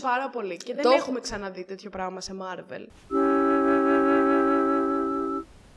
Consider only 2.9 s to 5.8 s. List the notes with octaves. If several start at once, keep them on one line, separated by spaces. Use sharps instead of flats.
C#4 E4 G4 E6